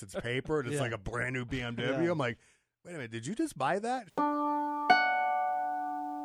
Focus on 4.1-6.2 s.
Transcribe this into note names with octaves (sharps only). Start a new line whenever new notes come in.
D4
F#5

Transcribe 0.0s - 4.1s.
It's paper, and it's Yeah. like a brand new BMW. Yeah. I'm like, wait a minute, did you just buy that?